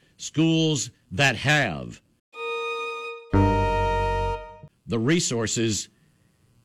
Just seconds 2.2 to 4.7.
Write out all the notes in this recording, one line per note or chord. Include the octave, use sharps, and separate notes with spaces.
A#4 D#6
F#1 G2 A#4 D#5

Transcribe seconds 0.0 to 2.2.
schools that have